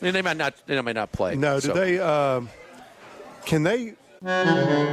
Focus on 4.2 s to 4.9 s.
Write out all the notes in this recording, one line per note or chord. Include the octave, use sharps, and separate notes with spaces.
F#3
E3
C#3
D3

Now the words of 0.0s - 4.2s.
to and they might not. They might not play. No, do So- they? Um, can they